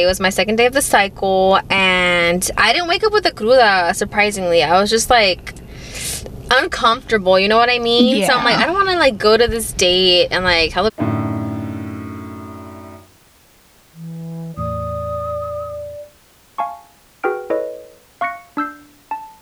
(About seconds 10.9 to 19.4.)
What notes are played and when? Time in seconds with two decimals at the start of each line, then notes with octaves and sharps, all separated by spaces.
10.98 F#2 A2 D3 D#4
13.94 E3
14.57 E2 A2 D5 D#6
16.58 F5 G#5 A5 C#6
17.23 F#4 G#4 B4 G5 F6 D7
17.50 E4 A4 B4 C#5 D#5
18.21 F5 C#6 F#6 A#6 C#7
18.57 D4 E6 G6 C7
19.11 A5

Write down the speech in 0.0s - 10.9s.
It was my second day of the cycle, and I didn't wake up with a cruda. Surprisingly, I was just like uncomfortable you know what i mean yeah. so i'm like i don't want to like go to this date and like hell